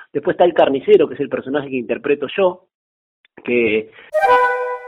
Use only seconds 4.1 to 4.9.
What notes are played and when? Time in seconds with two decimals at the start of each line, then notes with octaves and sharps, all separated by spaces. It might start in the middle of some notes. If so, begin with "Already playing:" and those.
4.13 D#5
4.20 G5
4.28 B4